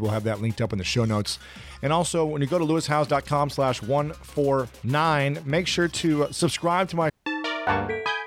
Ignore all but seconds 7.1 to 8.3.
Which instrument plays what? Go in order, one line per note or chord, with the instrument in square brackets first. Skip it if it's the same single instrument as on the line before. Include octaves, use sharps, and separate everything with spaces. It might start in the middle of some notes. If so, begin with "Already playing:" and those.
[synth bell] D#4 [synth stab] A5
[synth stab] A#4 D5 [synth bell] E5
[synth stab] D2 G2 A#3 [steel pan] F#5 A5 C#6
[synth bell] A4 B6 D7
[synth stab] G#5 G6 [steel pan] B5 D#6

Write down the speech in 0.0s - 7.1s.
We'll have that linked up in the show notes. And also, when you go to lewishowes.com slash 149, make sure to subscribe to my